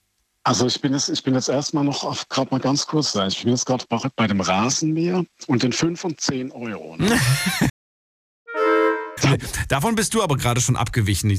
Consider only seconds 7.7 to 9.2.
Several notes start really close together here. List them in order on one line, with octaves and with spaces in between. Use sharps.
A#4 D#4 A4 C5 E4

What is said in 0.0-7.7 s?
Also ich bin jetzt, ich bin jetzt erstmal noch auf gerade mal ganz kurz Ich bin jetzt gerade bei dem Rasenmäher und den 5 und 10 Euro. Ne?